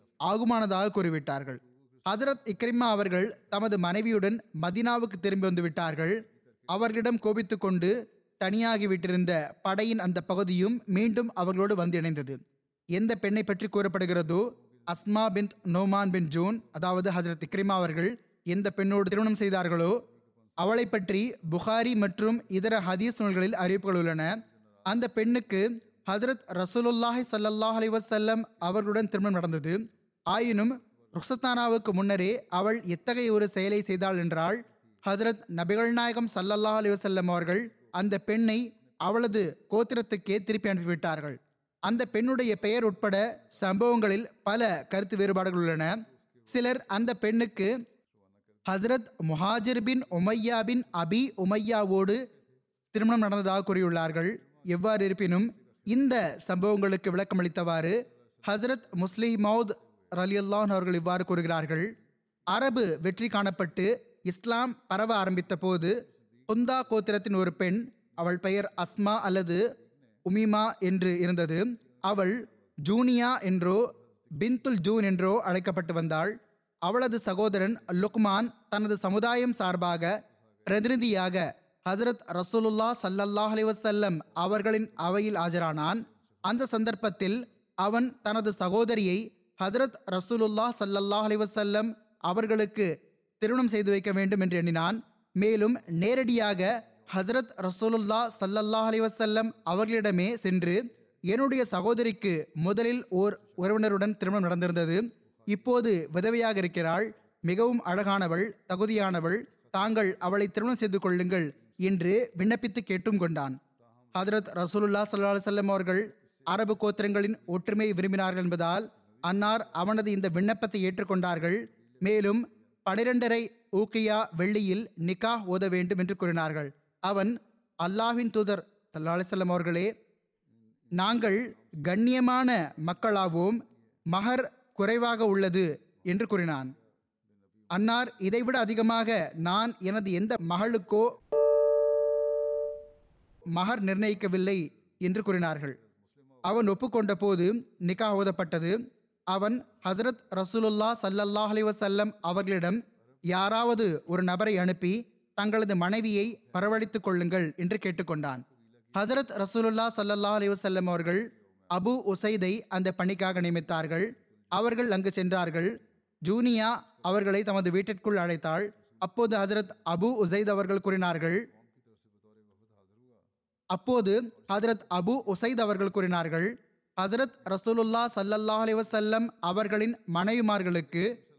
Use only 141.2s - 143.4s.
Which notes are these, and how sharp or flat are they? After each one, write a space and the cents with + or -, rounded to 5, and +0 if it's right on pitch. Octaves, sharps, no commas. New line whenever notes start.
A4 +25 D5 +0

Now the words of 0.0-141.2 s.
ஆகுமானதாக கூறிவிட்டார்கள். ஹதரத் இக்ரிமா அவர்கள் தமது மனைவியுடன் மதினாவுக்கு திரும்பி வந்து விட்டார்கள் அவர்களிடம் கோபித்துக்கொண்டு தனியாகி விட்டிருந்த படையின் அந்த பகுதியும் மீண்டும் அவர்களோடு வந்து இணைந்தது. எந்த பெண்ணை பற்றி கூறப்படுகிறதோ Asma bin Noman bin Jun அதாவது ஹசரத் இக்ரிமா அவர்கள் எந்த பெண்ணோடு திருமணம் செய்தார்களோ அவளை பற்றி புகாரி மற்றும் இதர ஹதீஸ் நூல்களில் அறிவிப்புகள் உள்ளன. அந்த பெண்ணுக்கு ஹதரத் ரசூலுல்லாஹி சல்லல்லாஹ் அலிவசல்லம் அவர்களுடன் திருமணம் நடந்தது. ஆயினும் ருக்சத்தானாவுக்கு முன்னரே அவள் எத்தகைய ஒரு செயலை செய்தாள் என்றால் ஹசரத் நபிகள் நாயகம் சல்லல்லாஹ் அலிவசல்லம் அவர்கள் அந்த பெண்ணை அவளது கோத்திரத்துக்கே திருப்பி அனுப்பிவிட்டார்கள். அந்த பெண்ணுடைய பெயர் உட்பட சம்பவங்களில் பல கருத்து வேறுபாடுகள் உள்ளன. சிலர் அந்த பெண்ணுக்கு ஹசரத் முஹாஜிர் பின் உமையா பின் அபி உமையாவோடு திருமணம் நடந்ததாக கூறியுள்ளார்கள். எவ்வாறு இருப்பினும் இந்த சம்பவங்களுக்கு விளக்கமளித்தவாறு ஹசரத் முஸ்லிம் மவுத் ரலியல்லான் அவர்கள் இவ்வாறு கூறுகிறார்கள். அரபு வெற்றி காணப்பட்டு இஸ்லாம் பரவ ஆரம்பித்த போது குந்தா கோத்திரத்தின் ஒரு பெண் அவள் பெயர் அஸ்மா அல்லது உமிமா என்று இருந்தது. அவள் ஜூனியா என்றோ பின்துல் ஜூன் என்றோ அழைக்கப்பட்டு வந்தாள். அவளது சகோதரன் லுக்மான் தனது சமுதாயம் சார்பாக பிரதிநிதியாக ஹசரத் ரசூலுல்லா சல்லல்லாஹ் அலிவசல்லம் அவர்களின் அவையில் ஆஜரானான். அந்த சந்தர்ப்பத்தில் அவன் தனது சகோதரியை ஹதரத் ரசூலுல்லா சல்லல்லாஹ் அலிவசல்லம் அவர்களுக்கு திருமணம் செய்து வைக்க வேண்டும் என்று எண்ணினான். மேலும் நேரடியாக ஹசரத் ரசூலுல்லா சல்லல்லா அலிவசல்லம் அவர்களிடமே சென்று என்னுடைய சகோதரிக்கு முதலில் ஓர் உறவினருடன் திருமணம் நடந்திருந்தது. இப்போது விதவையாக இருக்கிறாள். மிகவும் அழகானவள் தகுதியானவள். தாங்கள் அவளை திருமணம் செய்து கொள்ளுங்கள் என்று விண்ணப்பித்து கேட்டும் கொண்டான். ஹதரத் ரசூலுல்லா சல்லா செல்லம் அவர்கள் அரபு கோத்திரங்களின் ஒற்றுமையை விரும்பினார்கள் என்பதால் அன்னார் அவனது இந்த விண்ணப்பத்தை ஏற்றுக்கொண்டார்கள். மேலும் பனிரெண்டரை ஊக்கியா வெள்ளியில் நிக்கா ஓத வேண்டும் என்று கூறினார்கள். அவன் அல்லாஹின் தூதர் சல்லா அலிசல்லம் அவர்களே நாங்கள் கண்ணியமான மக்களாவோம் மகர் குறைவாக உள்ளது என்று கூறினான். அன்னார் இதைவிட அதிகமாக நான் எனது எந்த மகளுக்கோ